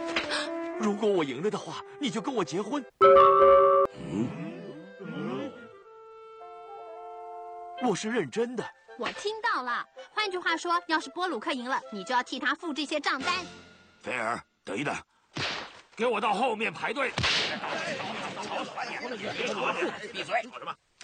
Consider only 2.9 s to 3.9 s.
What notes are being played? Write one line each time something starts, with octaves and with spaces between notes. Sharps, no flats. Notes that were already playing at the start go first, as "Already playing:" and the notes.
G4 C#5 E6
D6
C#6
G4 C#5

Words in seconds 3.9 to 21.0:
嗯，我是认真的。我听到了。换句话说，要是波鲁克赢了，你就要替他付这些账单。菲尔，等一等，给我到后面排队。闭嘴！